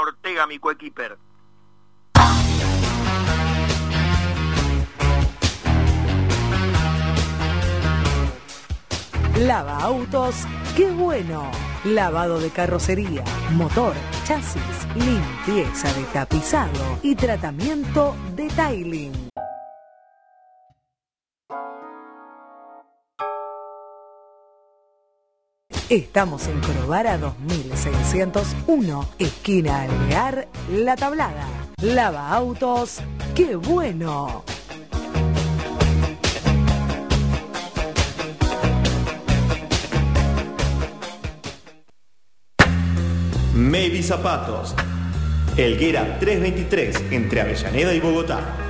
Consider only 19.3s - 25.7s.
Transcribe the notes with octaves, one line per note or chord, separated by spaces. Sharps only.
D#5 E5 F#5 G5
A3 B3 C#4 F5
D#4
G#4 D5 G5 A5 D6 E6